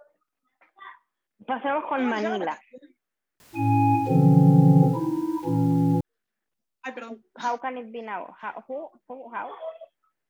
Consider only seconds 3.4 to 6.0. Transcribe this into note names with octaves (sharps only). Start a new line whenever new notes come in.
A2 C#4 G#5
B2 D3 E3 F3 C4 C#4
D#4 E4
A#2 E3 C#4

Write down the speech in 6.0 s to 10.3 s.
Ay, perdón. How can it be now? How, who, how?